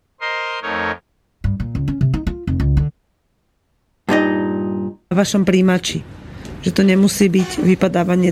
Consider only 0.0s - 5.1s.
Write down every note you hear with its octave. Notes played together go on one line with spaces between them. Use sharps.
A#4 C5 D#5 C6
F2 A3 D#4 A#4 C#5
G2
A#2
C#2
C#4
C3
D#4
F4
F1
C#2
D3
G2 A#2 D#4 D#5